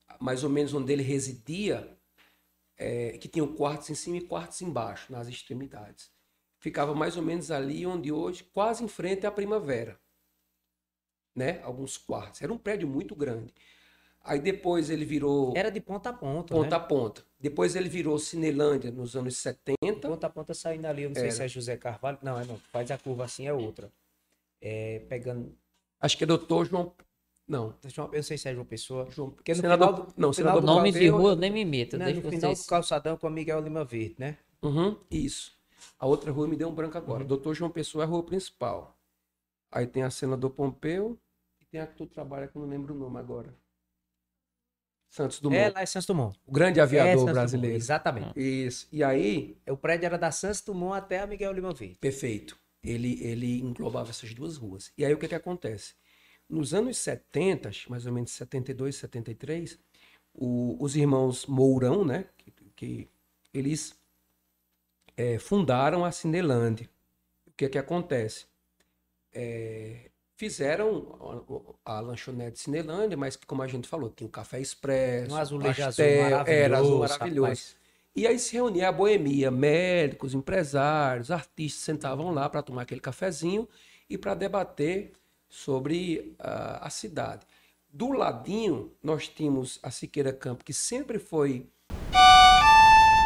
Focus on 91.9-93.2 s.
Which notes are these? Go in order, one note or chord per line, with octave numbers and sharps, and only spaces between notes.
F#5 D6
A5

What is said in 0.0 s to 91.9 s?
mais ou menos onde ele residia, é, que tinha quartos em cima e quartos embaixo, nas extremidades. Ficava mais ou menos ali onde hoje, quase em frente à primavera. Né? Alguns quartos. Era um prédio muito grande. Aí depois ele virou Era de ponta a ponta, ponta né? a ponta. Depois ele virou Cinelândia nos anos 70. Ponta a ponta saindo ali, eu não sei Era. se é José Carvalho. Não, é não. Faz a curva assim, é outra. É, pegando. Acho que é doutor João. Não. eu- sei se é João Pessoa. João... Porque no senador, final do- não, no senador final do Nome de rua eu nem me meto, Né, no final vocês. do calçadão com a Miguel Lima Verde, né? Uhum, isso. A outra rua me deu um branco agora. Uhum. Doutor João Pessoa é a rua principal. Aí tem a senador Pompeu e tem a que tu trabalha que eu não lembro o nome agora. Santos Dumont. É, lá é Santos Dumont. O grande É aviador Dumont, brasileiro. Exatamente. Isso. E aí, O prédio era da Santos Dumont até a Miguel Lima Verde. Perfeito. Ele, ele englobava essas duas ruas. E aí o que, que acontece? Nos anos 70, mais ou menos 72, 73, o- os irmãos Mourão, né? Que, que eles eh, fundaram a Cinelândia. O que, que acontece? Eh, fizeram a, a lanchonete Cinelândia, mas que, como a gente falou, tinha o café expresso, Um azulejo azul pastel, era azul maravilhoso, maravilhoso. rapaz. E aí se reunia a boemia, médicos, empresários, artistas sentavam lá para tomar aquele cafezinho e para debater sobre ah, a cidade. Do ladinho, nós tínhamos a Siqueira Campo, que sempre foi